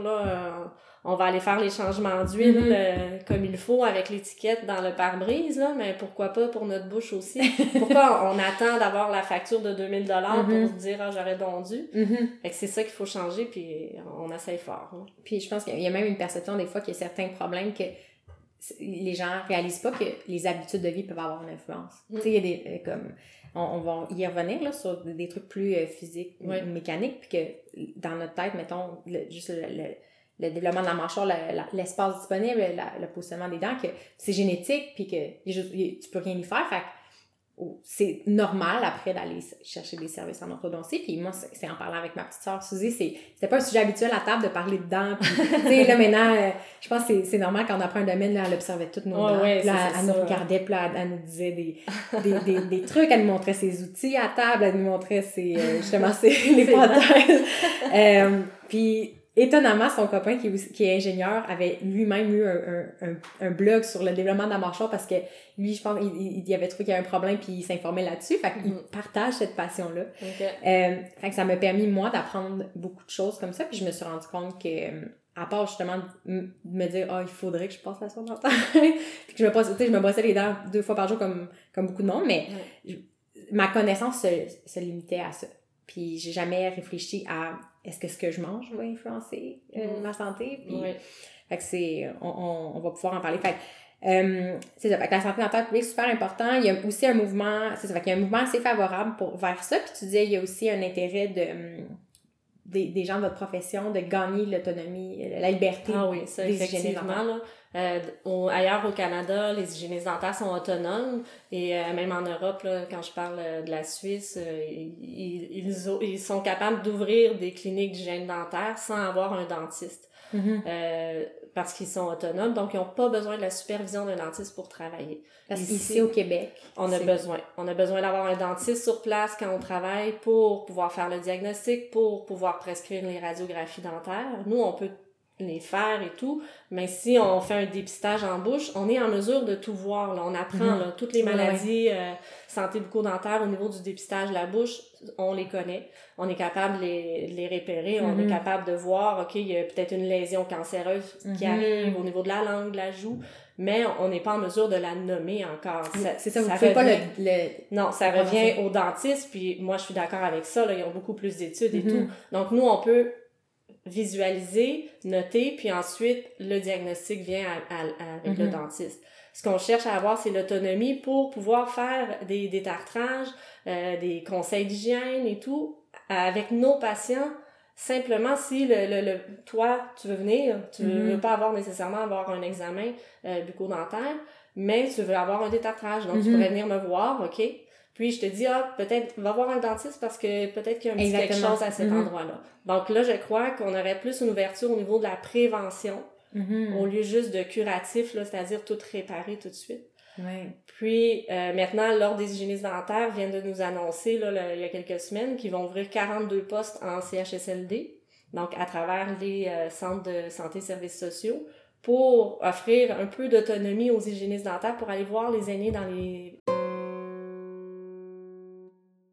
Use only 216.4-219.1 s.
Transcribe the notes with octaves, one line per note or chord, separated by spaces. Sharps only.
F#3 C5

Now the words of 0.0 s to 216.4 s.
Là. Euh, on va aller faire les changements d'huile mm-hmm. euh, comme il faut avec l'étiquette dans le pare-brise, là, mais pourquoi pas pour notre bouche aussi? Pourquoi on attend d'avoir la facture de 2000 dollars pour mm-hmm. se dire, ah, j'aurais dondu? Mm-hmm. Fait que c'est ça qu'il faut changer, puis on essaye fort. Hein. Puis je pense qu'il y a même une perception des fois qu'il y a certains problèmes que les gens réalisent pas que les habitudes de vie peuvent avoir une influence. Mm. Tu sais, il y a des, euh, comme, on, va y revenir, là, sur des trucs plus euh, physiques, mécaniques, puis que dans notre tête, mettons, juste le le développement de la mâchoire, l'espace disponible, le positionnement des dents, que c'est génétique, puis que tu peux rien y faire. Fait c'est normal après d'aller chercher des services en orthodontie. Puis moi, c'est en parlant avec ma petite soeur Suzy, c'était pas un sujet habituel à table de parler de dents. tu sais, là, maintenant, euh, je pense que c'est normal quand on apprend un domaine, là, elle observait toutes nos dents. puis là, elle, nous regardait, puis là, elle, nous disait des, des, des, des, trucs, elle nous montrait ses outils à table, elle nous montrait ses, euh, justement, ses, les prothèses. euh, puis étonnamment, son copain qui est, qui est ingénieur avait lui-même eu un, un, un, blog sur le développement de la mâchoire parce que lui, je pense, il, il avait trouvé qu'il y avait un problème puis il s'informait là-dessus. Fait qu'il mm-hmm. partage cette passion-là. Euh, fait que ça m'a permis, moi, d'apprendre beaucoup de choses comme ça. Puis je me suis rendu compte que, à part justement de me dire, ah, oh, il faudrait que je passe la soirée dentaire. puis que je me, passe, je me brossais les dents deux fois par jour comme, comme beaucoup de monde, mais ma connaissance se, se limitait à ça. Puis j'ai jamais réfléchi à est-ce que ce que je mange va influencer euh, mm. ma santé? Puis, Fait que c'est, on, on, va pouvoir en parler. Fait euh, c'est ça, fait que la santé dentaire publique, super important. Il y a aussi un mouvement, c'est ça, fait qu'il y a un mouvement assez favorable pour, vers ça. Puis tu disais, il y a aussi un intérêt de, des, des gens de votre profession de gagner l'autonomie, la liberté. Ah oui, ça, effectivement. Là, euh, ailleurs au Canada, les hygiénistes dentaires sont autonomes et euh, même en Europe, là, quand je parle euh, de la Suisse, euh, ils, ils, ils, sont capables d'ouvrir des cliniques d'hygiène dentaire sans avoir un dentiste. Mm-hmm. euh, parce qu'ils sont autonomes, donc ils n'ont pas besoin de la supervision d'un dentiste pour travailler. Parce qu'ici au Québec, on a besoin. On a besoin d'avoir un dentiste sur place quand on travaille pour pouvoir faire le diagnostic, pour pouvoir prescrire les radiographies dentaires. Nous, on peut les faire et tout. Mais si on fait un dépistage en bouche, on est en mesure de tout voir. Là. On apprend mhm. toutes les maladies euh, santé bucco-dentaire au niveau du dépistage de la bouche, on les connaît. On est capable de les, les repérer. On est mhm. capable de voir, OK, il y a peut-être une lésion cancéreuse qui mhm. arrive au niveau de la langue, de la joue, mais on n'est pas en mesure de la nommer encore. C'est ça, vous ne pas le, le, Non, ça revient au dentiste, puis moi, je suis d'accord avec ça. Là, ils ont beaucoup plus d'études et tout. Donc, nous, on peut visualiser, noter, puis ensuite le diagnostic vient avec le mhm. dentiste. Ce qu'on cherche à avoir, c'est l'autonomie pour pouvoir faire des détartrages, euh, des conseils d'hygiène et tout avec nos patients. Simplement, si le, le, toi, tu veux venir, tu veux, mhm. pas avoir nécessairement avoir un examen euh, bucco-dentaire, mais tu veux avoir un détartrage. Donc, tu mhm. pourrais venir me voir, OK? Puis je te dis, ah, peut-être, va voir un dentiste parce que peut-être qu'il y a un petit quelque chose à cet mm-hmm. endroit-là. Donc là, je crois qu'on aurait plus une ouverture au niveau de la prévention, mm-hmm. au lieu juste de curatif, c'est-à-dire tout réparer tout de suite. Ouais. Puis euh, maintenant, l'Ordre des hygiénistes dentaires vient de nous annoncer, là, il y a quelques semaines, qu'ils vont ouvrir 42 postes en CHSLD, donc à travers les euh, centres de santé et services sociaux pour offrir un peu d'autonomie aux hygiénistes dentaires pour aller voir les aînés dans les